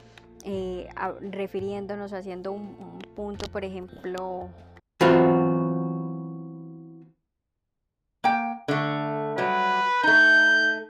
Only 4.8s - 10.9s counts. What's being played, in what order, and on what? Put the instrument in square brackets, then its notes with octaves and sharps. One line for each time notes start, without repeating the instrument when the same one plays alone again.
[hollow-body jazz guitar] E3 F#3 B3 C4 F4 F#4
[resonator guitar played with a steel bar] A#3 G5
D3 A3
[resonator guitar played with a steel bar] F#3 G3 [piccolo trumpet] B4
[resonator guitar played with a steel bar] A3 D#4 [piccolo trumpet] G6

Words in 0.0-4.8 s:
eh, refiriéndonos, haciendo un, punto, por ejemplo,